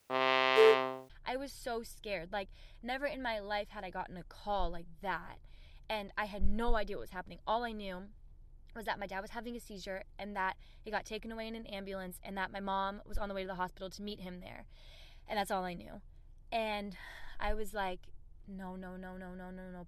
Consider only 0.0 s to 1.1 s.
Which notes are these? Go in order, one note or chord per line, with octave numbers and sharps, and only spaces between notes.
C3
A4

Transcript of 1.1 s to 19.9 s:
I was so scared. Like never in my life had I gotten a call like that. And I had no idea what was happening. All I knew was that my dad was having a seizure and that he got taken away in an ambulance and that my mom was on the way to the hospital to meet him there. And that's all I knew. And I was like, no, no, no, no, no, no, no.